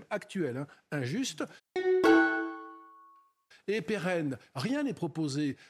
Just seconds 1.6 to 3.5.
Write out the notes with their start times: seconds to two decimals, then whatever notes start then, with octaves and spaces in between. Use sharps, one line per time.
1.76 F#4
2.04 E4 A4 G5 C#6 F#6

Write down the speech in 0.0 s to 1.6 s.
actuel hein, injuste,